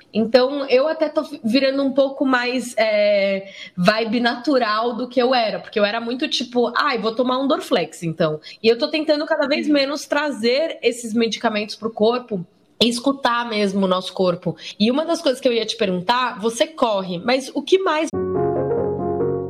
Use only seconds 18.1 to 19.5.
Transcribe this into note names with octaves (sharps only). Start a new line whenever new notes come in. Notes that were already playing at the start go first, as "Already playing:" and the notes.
F#2 F#4
C#3 F4 G#4
C#3 G#4 C5
A#4
F#2 G#4 C5
F#2 F4 G#4
C#3 F#4 A#4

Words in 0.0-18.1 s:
Então, eu até tô virando um pouco mais é, vibe natural do que eu era, porque eu era muito tipo, ai, ah, vou tomar um Dorflex, então. E eu tô tentando cada vez menos trazer esses medicamentos pro corpo e escutar mesmo o nosso corpo. E uma das coisas que eu ia te perguntar, você corre, mas o que mais